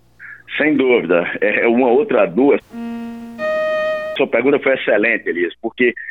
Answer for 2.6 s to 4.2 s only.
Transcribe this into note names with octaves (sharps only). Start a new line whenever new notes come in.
A#3
D#5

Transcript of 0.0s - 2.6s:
Sem dúvida. É, é uma outra dúvida.